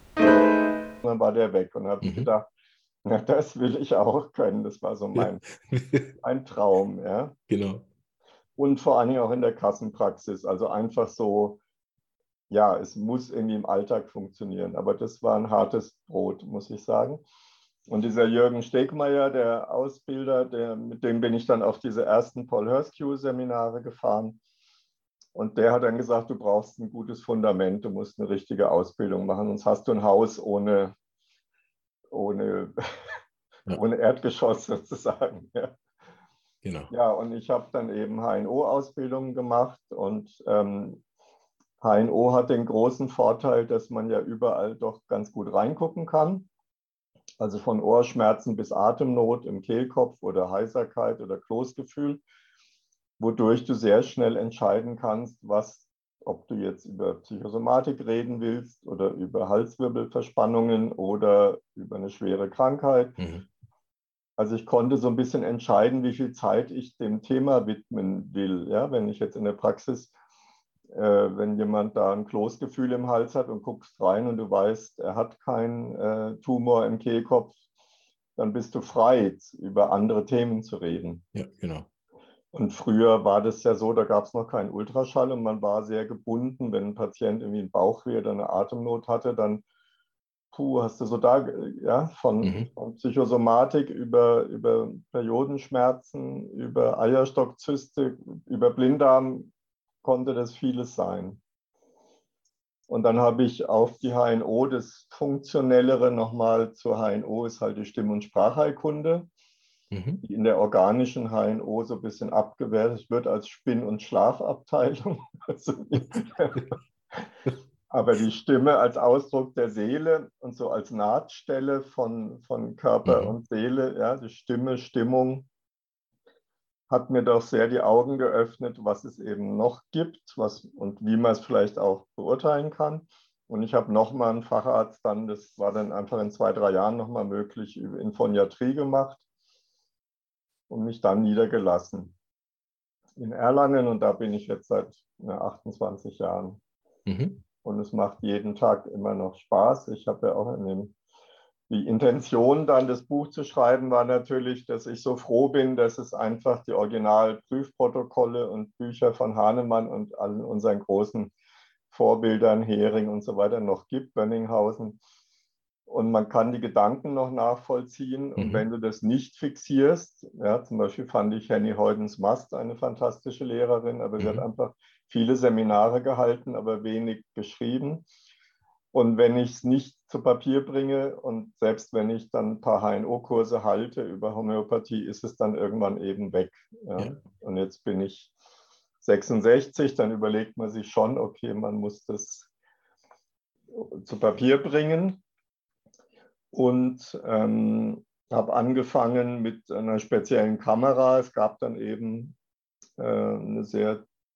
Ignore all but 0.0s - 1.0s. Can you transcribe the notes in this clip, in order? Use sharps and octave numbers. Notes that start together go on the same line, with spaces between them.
G#3 A3 D#4 B4 C5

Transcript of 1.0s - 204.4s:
dann war der weg. Und habe mhm. ich gedacht, na, das will ich auch können. Das war so mein ein Traum. Ja. Genau. Und vor allen Dingen auch in der Kassenpraxis. Also einfach so, ja, es muss irgendwie im Alltag funktionieren. Aber das war ein hartes Brot, muss ich sagen. Und dieser Jürgen Stegmeier, der Ausbilder, der, mit dem bin ich dann auf diese ersten Paul Herskew-Seminare gefahren. Und der hat dann gesagt, du brauchst ein gutes Fundament, du musst eine richtige Ausbildung machen, sonst hast du ein Haus ohne, ohne, ja. ohne Erdgeschoss sozusagen. Ja. Genau. Ja, und ich habe dann eben HNO-Ausbildungen gemacht und ähm, HNO hat den großen Vorteil, dass man ja überall doch ganz gut reingucken kann. Also von Ohrschmerzen bis Atemnot im Kehlkopf oder Heiserkeit oder Kloßgefühl wodurch du sehr schnell entscheiden kannst, was, ob du jetzt über Psychosomatik reden willst oder über Halswirbelverspannungen oder über eine schwere Krankheit. Mhm. Also ich konnte so ein bisschen entscheiden, wie viel Zeit ich dem Thema widmen will. Ja, wenn ich jetzt in der Praxis, äh, wenn jemand da ein Kloßgefühl im Hals hat und guckst rein und du weißt, er hat keinen äh, Tumor im Kehlkopf, dann bist du frei, über andere Themen zu reden. Ja, genau. Und früher war das ja so, da gab es noch keinen Ultraschall und man war sehr gebunden. Wenn ein Patient irgendwie einen Bauchweh oder eine Atemnot hatte, dann puh, hast du so da, ja, von, mhm. von Psychosomatik über, über Periodenschmerzen, über Eierstockzyste, über Blinddarm konnte das vieles sein. Und dann habe ich auf die HNO das Funktionellere nochmal zur HNO ist halt die Stimm- und Sprachheilkunde mhm. die in der organischen HNO so ein bisschen abgewertet wird als Spinn- und Schlafabteilung. Also, aber die Stimme als Ausdruck der Seele und so als Nahtstelle von, von Körper mhm. und Seele, ja, die Stimme, Stimmung, hat mir doch sehr die Augen geöffnet, was es eben noch gibt was, und wie man es vielleicht auch beurteilen kann. Und ich habe nochmal einen Facharzt dann, das war dann einfach in zwei, drei Jahren nochmal möglich, in Phoniatrie gemacht und mich dann niedergelassen in Erlangen und da bin ich jetzt seit ja, 28 Jahren. Mhm. Und es macht jeden Tag immer noch Spaß. Ich habe ja auch in dem, die Intention, dann das Buch zu schreiben, war natürlich, dass ich so froh bin, dass es einfach die Originalprüfprotokolle und Bücher von Hahnemann und allen unseren großen Vorbildern, Hering und so weiter noch gibt, Bönninghausen und man kann die Gedanken noch nachvollziehen. Und mhm. wenn du das nicht fixierst, ja, zum Beispiel fand ich Henny Heudens Mast eine fantastische Lehrerin, aber mhm. sie hat mhm. einfach viele Seminare gehalten, aber wenig geschrieben. Und wenn ich es nicht zu Papier bringe und selbst wenn ich dann ein paar HNO-Kurse halte über Homöopathie, ist es dann irgendwann eben weg. Ja. Ja. Und jetzt bin ich 66, dann überlegt man sich schon, okay, man muss das zu Papier bringen und ähm, habe angefangen mit einer speziellen Kamera. Es gab dann eben äh, eine sehr,